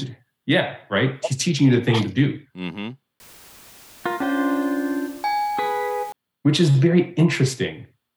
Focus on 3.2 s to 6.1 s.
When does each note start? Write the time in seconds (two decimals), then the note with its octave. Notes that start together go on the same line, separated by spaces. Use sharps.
4.06 F4 A#4
4.20 C#4 D4 F4 C5
5.24 G#5
5.59 G#4 B4 B5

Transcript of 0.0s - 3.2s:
the thing knives. to- yeah, right. He's teaching you the thing to do hmm